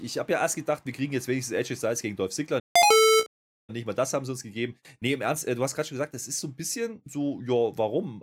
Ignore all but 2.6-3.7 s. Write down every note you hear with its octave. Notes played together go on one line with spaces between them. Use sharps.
F5
G#5
A4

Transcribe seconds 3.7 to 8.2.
Nicht mal das haben sie uns gegeben. Nee, im Ernst, äh, du hast gerade schon gesagt, das ist so ein bisschen so, ja, warum?